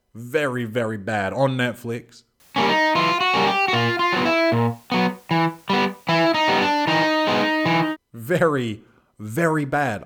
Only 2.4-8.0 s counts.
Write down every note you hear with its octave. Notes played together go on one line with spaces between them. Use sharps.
G3 A#3 C#4
D#4
E3 F4
F#4
G3 A#3 C#4
G4
F#4
A#2 F4
F4
F#3 B3
E4
A#2
F#3 B3
E3
G3 B3
E3 E4
D#4
G3 B3
D4
E3 D#4
G#3 B3
E3